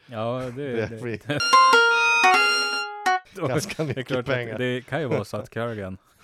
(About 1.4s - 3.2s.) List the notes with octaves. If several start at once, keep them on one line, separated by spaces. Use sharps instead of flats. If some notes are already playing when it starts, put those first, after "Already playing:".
Already playing: F6
C5
A#4
D#6
F#4
G#4 F6
F#4